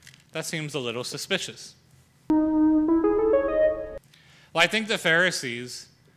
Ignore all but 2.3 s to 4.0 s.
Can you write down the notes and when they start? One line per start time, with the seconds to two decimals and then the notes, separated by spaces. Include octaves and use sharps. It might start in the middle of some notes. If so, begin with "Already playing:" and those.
Already playing: D#4
2.88 E4
3.04 G#4
3.19 A4
3.33 C#5
3.48 D#5